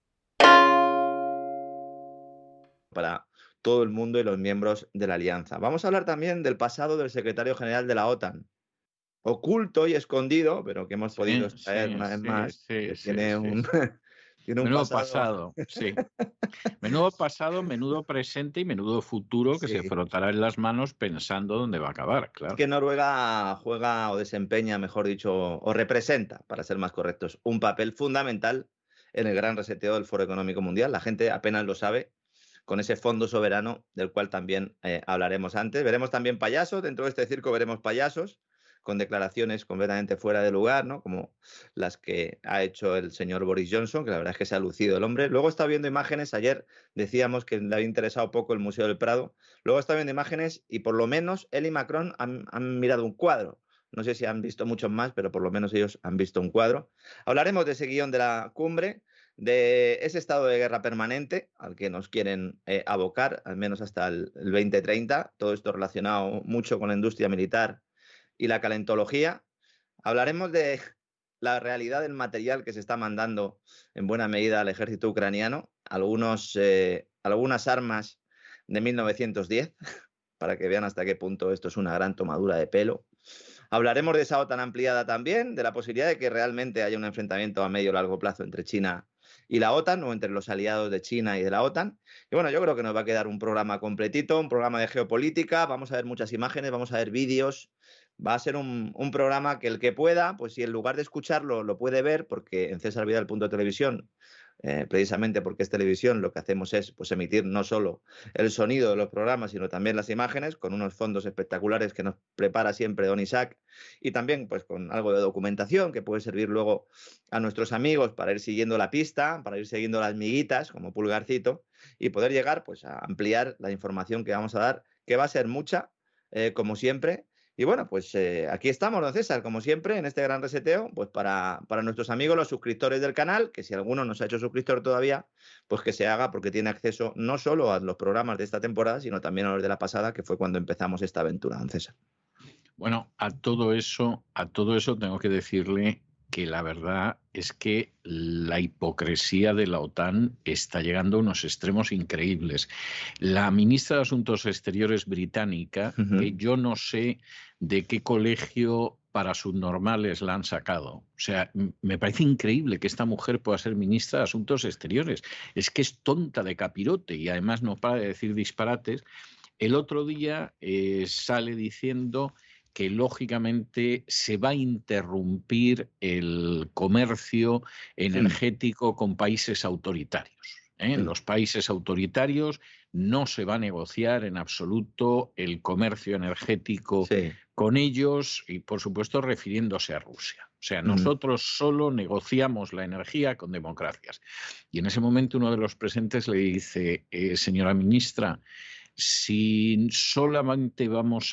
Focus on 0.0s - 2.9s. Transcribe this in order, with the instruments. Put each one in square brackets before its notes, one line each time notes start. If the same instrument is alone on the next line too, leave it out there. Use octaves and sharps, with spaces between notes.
[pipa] C#3 F4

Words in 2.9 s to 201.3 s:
para todo el mundo y los miembros de la alianza. Vamos a hablar también del pasado del secretario general de la OTAN, oculto y escondido, pero que hemos podido extraer sí, una vez sí, más. sí, que sí, tiene un, sí. tiene un Menudo pasado. pasado, sí. Menudo pasado, menudo presente y menudo futuro que se frotará en las manos pensando dónde va a acabar, claro. que Noruega juega o desempeña, mejor dicho, o representa, para ser más correctos, un papel fundamental en el gran reseteo del Foro Económico Mundial. La gente apenas lo sabe con ese fondo soberano del cual también eh, hablaremos antes. Veremos también payasos, dentro de este circo veremos payasos con declaraciones completamente fuera de lugar, ¿no? Como las que ha hecho el señor Boris Johnson, que la verdad es que se ha lucido el hombre. Luego está viendo imágenes, ayer decíamos que le había interesado poco el Museo del Prado, luego está viendo imágenes y por lo menos él y Macron han, han mirado un cuadro. No sé si han visto muchos más, pero por lo menos ellos han visto un cuadro. Hablaremos de ese guion de la cumbre, de ese estado de guerra permanente al que nos quieren eh, abocar, al menos hasta el, el 2030. Todo esto relacionado mucho con la industria militar y la calentología. Hablaremos de la realidad del material que se está mandando en buena medida al ejército ucraniano, algunos, eh, algunas armas de 1910, para que vean hasta qué punto esto es una gran tomadura de pelo. Hablaremos de esa OTAN ampliada también, de la posibilidad de que realmente haya un enfrentamiento a medio o largo plazo entre China y la OTAN o entre los aliados de China y de la OTAN. Y bueno, yo creo que nos va a quedar un programa completito, un programa de geopolítica, vamos a ver muchas imágenes, vamos a ver vídeos, va a ser un, un, programa que el que pueda, pues si en lugar de escucharlo lo puede ver, porque en César Vidal televisión, eh, precisamente porque es televisión, lo que hacemos es pues, emitir no solo el sonido de los programas, sino también las imágenes, con unos fondos espectaculares que nos prepara siempre Don Isaac, y también pues con algo de documentación que puede servir luego a nuestros amigos para ir siguiendo la pista, para ir siguiendo las miguitas, como pulgarcito, y poder llegar pues a ampliar la información que vamos a dar, que va a ser mucha, eh, como siempre, y bueno, pues eh, aquí estamos, don César, como siempre, en este gran reseteo, pues para, para, nuestros amigos, los suscriptores del canal, que si alguno no se ha hecho suscriptor todavía, pues que se haga porque tiene acceso no solo a los programas de esta temporada, sino también a los de la pasada, que fue cuando empezamos esta aventura, don César. Bueno, a todo eso, a todo eso tengo que decirle que la verdad es que la hipocresía de la OTAN está llegando a unos extremos increíbles. La ministra de Asuntos Exteriores británica, que yo no sé de qué colegio para subnormales la han sacado. O sea, me parece increíble que esta mujer pueda ser ministra de Asuntos Exteriores. Es que es tonta de capirote y además no para de decir disparates. El otro día eh, sale diciendo que lógicamente se va a interrumpir el comercio energético con países autoritarios. ¿eh? En los países autoritarios no se va a negociar en absoluto el comercio energético con ellos y, por supuesto, refiriéndose a Rusia. O sea, nosotros solo negociamos la energía con democracias. Y en ese momento uno de los presentes le dice, eh, señora ministra, si solamente vamos